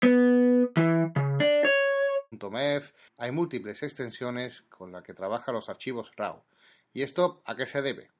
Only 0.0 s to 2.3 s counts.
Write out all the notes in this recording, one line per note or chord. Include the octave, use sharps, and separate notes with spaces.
B3
E3
C#3
D4
C#5